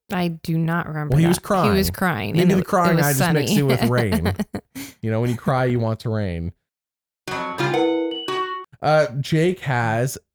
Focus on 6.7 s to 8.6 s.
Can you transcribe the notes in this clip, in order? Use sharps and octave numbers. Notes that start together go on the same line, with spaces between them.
F2 F#3
C#3 G3 F4
E4 A#4 B4 F#5
F#7
F#4